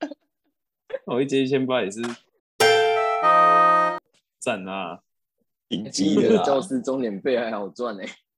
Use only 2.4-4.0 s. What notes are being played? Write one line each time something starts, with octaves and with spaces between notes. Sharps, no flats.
A4 F5 G5
E5
F3 D#4 D#5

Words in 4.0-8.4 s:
赞啊。顶级的啦。教师钟点费还好赚呢、